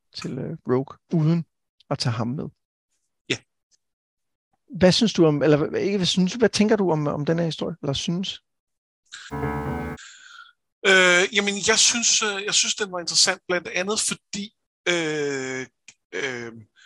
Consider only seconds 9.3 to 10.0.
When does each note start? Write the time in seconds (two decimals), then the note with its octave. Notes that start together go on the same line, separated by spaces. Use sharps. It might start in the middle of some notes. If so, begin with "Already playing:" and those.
Already playing: D2 C#3
9.42 D2
9.66 E2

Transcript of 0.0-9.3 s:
til øh, Rogue, uden at tage ham med. Ja. Hvad synes du om, eller ikke hvad synes, hvad tænker du om, om den her historie, eller synes?